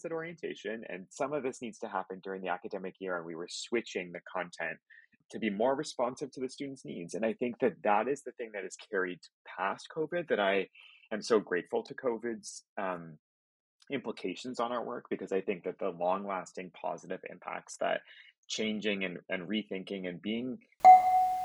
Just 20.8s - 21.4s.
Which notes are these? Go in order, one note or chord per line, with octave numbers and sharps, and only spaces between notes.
F#5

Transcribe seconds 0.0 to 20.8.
at orientation, and some of this needs to happen during the academic year. And we were switching the content to be more responsive to the students' needs. And I think that that is the thing that is carried past COVID that I am so grateful to COVID's um, implications on our work because I think that the long lasting positive impacts that changing and, and rethinking and being